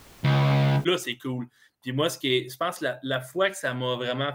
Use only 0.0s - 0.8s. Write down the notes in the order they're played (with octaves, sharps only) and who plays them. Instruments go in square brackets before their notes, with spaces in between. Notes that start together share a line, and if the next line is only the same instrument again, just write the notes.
[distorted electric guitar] C#2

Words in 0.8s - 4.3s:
là c'est cool. Puis moi, ce qui est, je pense que la, la fois que ça m'a vraiment